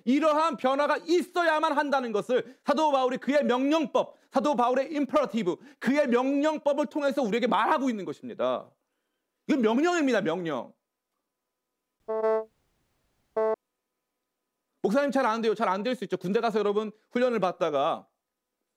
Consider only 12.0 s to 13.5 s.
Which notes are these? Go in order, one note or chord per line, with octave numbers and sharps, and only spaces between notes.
A3
A3
A3